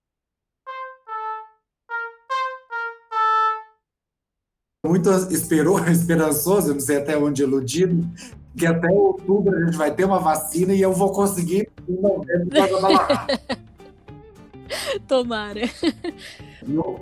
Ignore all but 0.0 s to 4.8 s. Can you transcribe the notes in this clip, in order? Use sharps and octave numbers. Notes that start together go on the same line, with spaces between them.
C5
A4
A#4
C5
A#4
A4